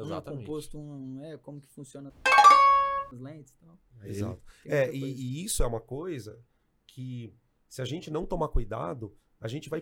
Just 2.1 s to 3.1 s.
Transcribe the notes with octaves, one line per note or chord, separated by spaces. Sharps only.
C5
C#6
G#5
D6
C#5